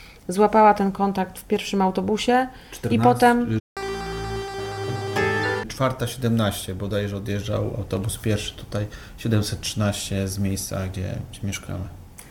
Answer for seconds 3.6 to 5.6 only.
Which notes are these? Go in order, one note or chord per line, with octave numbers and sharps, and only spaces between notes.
A1 G4
G#2
C2 B2
E2 G3 G#4 A4
B4 F6 A6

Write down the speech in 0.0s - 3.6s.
złapała ten kontakt w pierwszym autobusie 14, i potem...